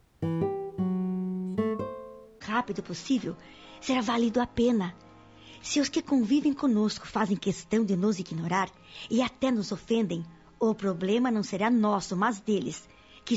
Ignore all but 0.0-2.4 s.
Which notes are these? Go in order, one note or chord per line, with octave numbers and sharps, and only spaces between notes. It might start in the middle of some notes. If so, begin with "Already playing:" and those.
E3
G4
F#3
A3
C5